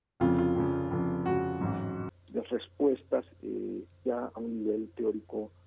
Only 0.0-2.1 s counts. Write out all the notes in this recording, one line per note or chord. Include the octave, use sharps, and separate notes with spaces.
F1 F2 C#3 F4
F4
F1 F2 C#3
F1 F2 C#3
F1 F2 C#3 F#4
A1 G#2 F#3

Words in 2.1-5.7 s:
de respuestas eh, ya a un nivel teórico